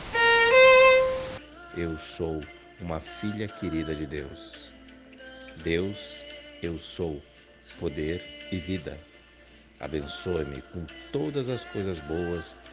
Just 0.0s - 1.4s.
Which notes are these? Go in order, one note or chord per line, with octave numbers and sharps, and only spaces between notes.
A#4
C5